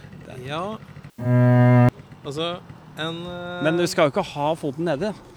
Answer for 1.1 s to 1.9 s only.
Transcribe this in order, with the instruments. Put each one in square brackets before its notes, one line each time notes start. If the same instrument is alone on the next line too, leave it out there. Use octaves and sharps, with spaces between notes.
[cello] B2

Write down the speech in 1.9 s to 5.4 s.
altså en uh... Men du skal jo ikke ha foten nede.